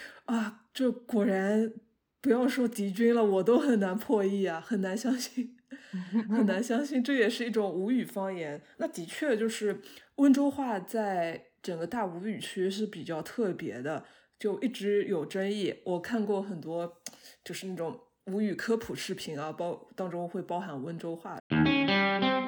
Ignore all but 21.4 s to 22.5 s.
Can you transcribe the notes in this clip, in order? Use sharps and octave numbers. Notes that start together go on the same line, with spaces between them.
D#2
C#4
G3
C4